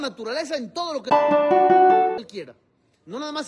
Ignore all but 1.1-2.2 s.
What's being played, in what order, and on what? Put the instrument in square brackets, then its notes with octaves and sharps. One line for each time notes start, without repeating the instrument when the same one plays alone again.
[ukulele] D4 A5 B5
D4
F#4
F#4
A4